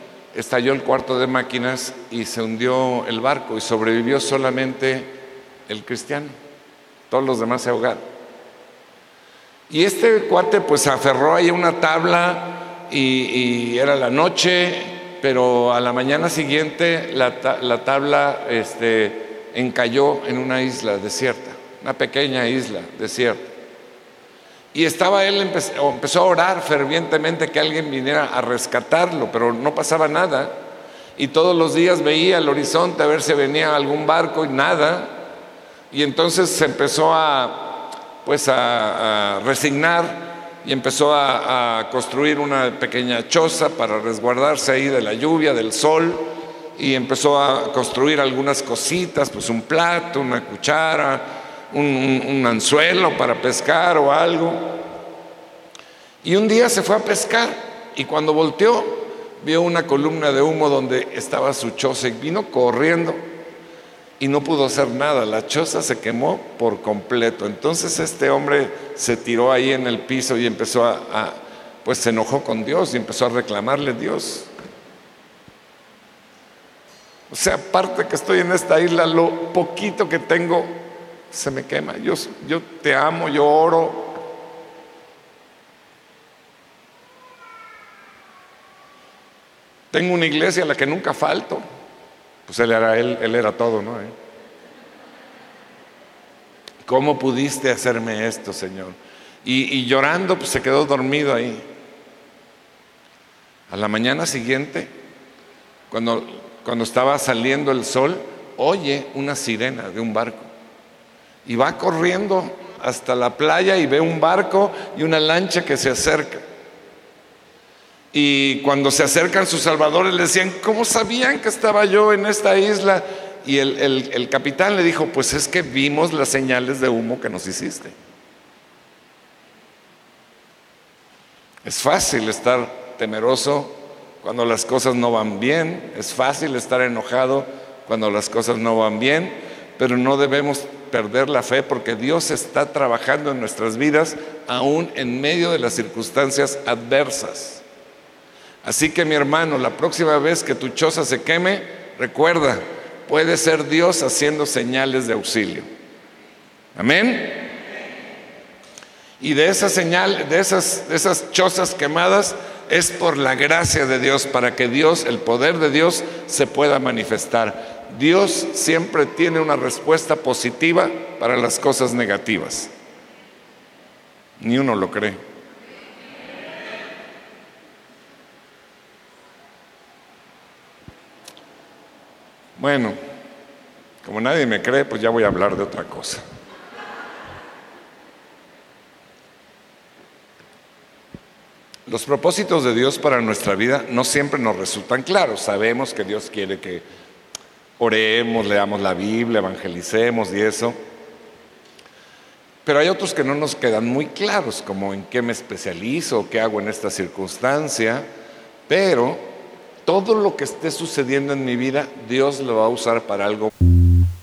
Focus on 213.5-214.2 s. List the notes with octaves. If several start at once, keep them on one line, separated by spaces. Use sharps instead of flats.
F2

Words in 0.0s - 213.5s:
estalló el cuarto de máquinas y se hundió el barco y sobrevivió solamente el cristiano. Todos los demás se ahogaron. Y este cuate pues se aferró ahí a una tabla y, era la noche pero a la mañana siguiente la, tabla este, encalló en una isla desierta, una pequeña isla desierta. Y estaba él, empezó a orar fervientemente que alguien viniera a rescatarlo, pero no pasaba nada. Y todos los días veía el horizonte a ver si venía algún barco y nada. Y entonces se empezó a, pues a resignar y empezó a, construir una pequeña choza para resguardarse ahí de la lluvia, del sol, y empezó a construir algunas cositas, pues un plato, una cuchara, un, un anzuelo para pescar o algo. Y un día se fue a pescar y cuando volteó vio una columna de humo donde estaba su choza y vino corriendo y no pudo hacer nada, la choza se quemó por completo. Entonces este hombre se tiró ahí en el piso y empezó a, pues se enojó con Dios y empezó a reclamarle a Dios. O sea, aparte que estoy en esta isla, lo poquito que tengo se me quema. Yo, yo te amo, yo oro. Tengo una iglesia a la que nunca falto. Pues él era, él, él era todo, ¿no? ¿Eh? ¿Cómo pudiste hacerme esto, Señor? Y, llorando, pues se quedó dormido ahí. A la mañana siguiente, cuando, cuando estaba saliendo el sol, oye una sirena de un barco. Y va corriendo hasta la playa y ve un barco y una lancha que se acerca. Y cuando se acercan sus salvadores le decían, ¿cómo sabían que estaba yo en esta isla? Y el, capitán le dijo, pues es que vimos las señales de humo que nos hiciste. Es fácil estar temeroso cuando las cosas no van bien, es fácil estar enojado cuando las cosas no van bien, pero no debemos perder la fe porque Dios está trabajando en nuestras vidas aún en medio de las circunstancias adversas. Así que mi hermano, la próxima vez que tu choza se queme, recuerda, puede ser Dios haciendo señales de auxilio. Amén. Y de esa señal, de esas, de esas chozas quemadas, es por la gracia de Dios, para que Dios, el poder de Dios, se pueda manifestar. Dios siempre tiene una respuesta positiva para las cosas negativas. Ni uno lo cree. Bueno, como nadie me cree, pues ya voy a hablar de otra cosa. Los propósitos de Dios para nuestra vida no siempre nos resultan claros. Sabemos que Dios quiere que oremos, leamos la Biblia, evangelicemos y eso. Pero hay otros que no nos quedan muy claros, como en qué me especializo, qué hago en esta circunstancia. Pero todo lo que esté sucediendo en mi vida, Dios lo va a usar para algo